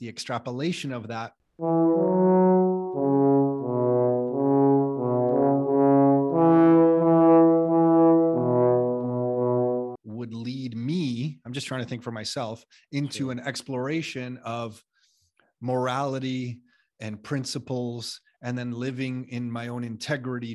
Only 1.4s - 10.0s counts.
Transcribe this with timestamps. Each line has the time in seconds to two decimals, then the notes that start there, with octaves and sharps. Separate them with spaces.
1.61 E3
1.95 F#3
2.95 C#3
3.63 B2
4.31 C#3
4.98 B2
5.31 C#3
5.66 C#3
6.33 E3
7.00 E3
7.68 E3
8.35 B2
9.02 B2
9.36 B2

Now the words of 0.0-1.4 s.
the extrapolation of that